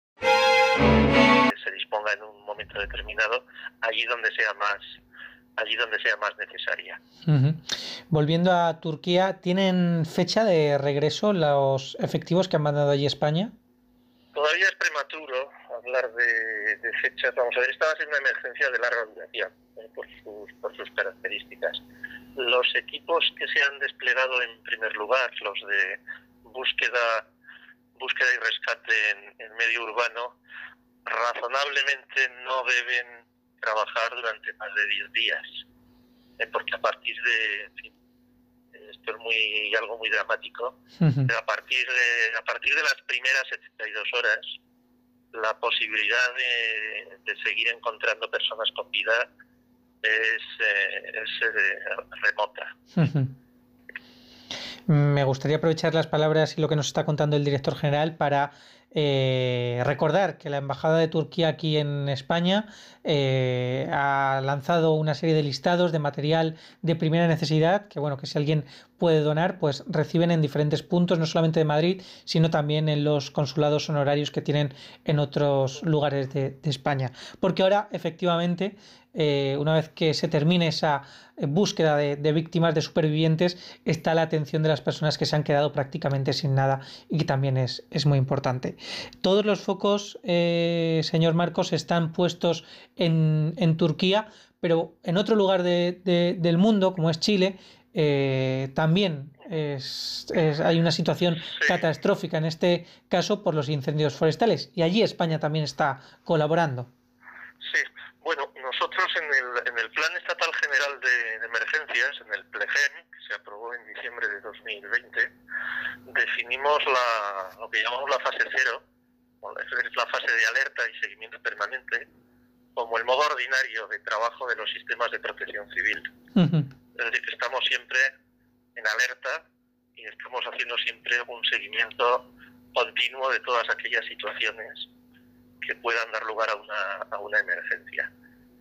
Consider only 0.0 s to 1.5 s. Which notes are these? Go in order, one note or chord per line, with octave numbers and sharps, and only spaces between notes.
A#4 C5 G#5
D2 G2 C#3 A3
A3 B3 C#4 C#5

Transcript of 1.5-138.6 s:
se disponga en un momento determinado allí donde sea más allí donde sea más necesaria. Volviendo a Turquía, ¿tienen fecha de regreso los efectivos que han mandado allí España? Todavía es prematuro hablar de, de fechas. Vamos a ver, esta va a ser una emergencia de larga duración eh, por, sus, por sus características. Los equipos que se han desplegado en primer lugar, los de búsqueda, búsqueda y rescate en, en medio urbano, razonablemente no deben trabajar durante más de 10 días, eh, porque a partir de, esto es muy algo muy dramático, pero a partir de a partir de las primeras 72 horas la posibilidad de, de seguir encontrando personas con vida es, eh, es eh, remota. Me gustaría aprovechar las palabras y lo que nos está contando el director general para eh, recordar que la Embajada de Turquía aquí en España eh, ha lanzado una serie de listados de material de primera necesidad que bueno que si alguien puede donar pues reciben en diferentes puntos no solamente de Madrid sino también en los consulados honorarios que tienen en otros lugares de, España porque ahora efectivamente eh, una vez que se termine esa búsqueda de, de, víctimas, de supervivientes, está la atención de las personas que se han quedado prácticamente sin nada y que también es, es muy importante. Todos los focos, eh, señor Marcos, están puestos en, en, Turquía, pero en otro lugar de, de, del mundo, como es Chile, eh, también es, es, hay una situación sí. catastrófica en este caso por los incendios forestales y allí España también está colaborando. Sí, bueno, nosotros en el, en el Plan Estatal General de, de Emergencias, en el PLEGEM, que se aprobó en diciembre de 2020, definimos la, lo que llamamos la fase cero, es la fase de alerta y seguimiento permanente, como el modo ordinario de trabajo de los sistemas de protección civil. Uh -huh. Es decir, que estamos siempre en alerta y estamos haciendo siempre un seguimiento continuo de todas aquellas situaciones que puedan dar lugar a una, a una emergencia.